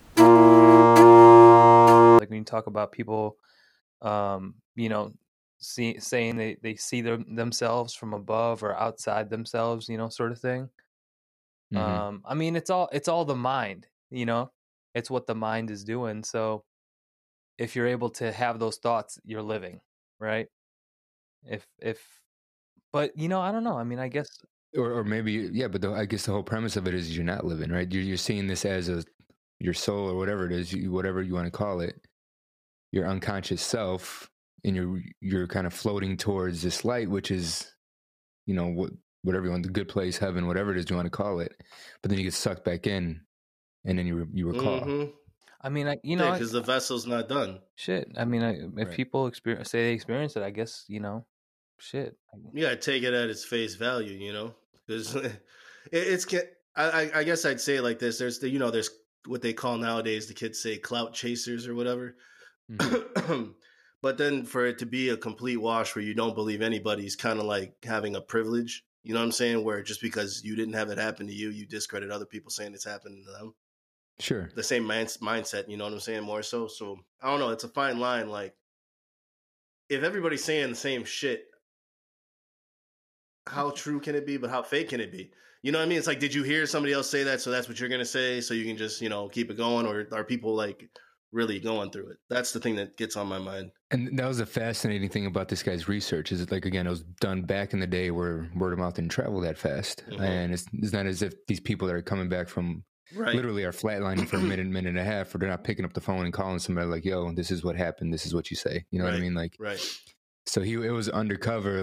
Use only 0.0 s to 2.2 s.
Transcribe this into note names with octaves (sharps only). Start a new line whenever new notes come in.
A#2 A#3 E4
F4
E4
E4
F4
F4